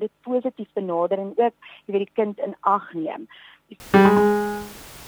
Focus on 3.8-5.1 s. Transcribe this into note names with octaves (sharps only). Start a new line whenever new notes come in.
G3
G#3
G#3